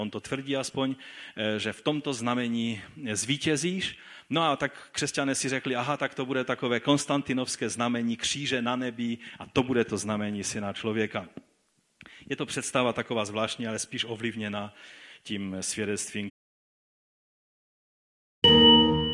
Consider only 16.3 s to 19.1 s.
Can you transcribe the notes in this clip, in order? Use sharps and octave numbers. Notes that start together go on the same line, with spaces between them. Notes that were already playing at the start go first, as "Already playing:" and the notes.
D#2 A#4 F#7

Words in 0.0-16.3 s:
on to tvrdí aspoň, že v tomto znamení zvítězíš. No a tak křesťané si řekli, aha, tak to bude takové konstantinovské znamení kříže na nebi a to bude to znamení syna člověka. Je to představa taková zvláštní, ale spíš ovlivněna tím svědectvím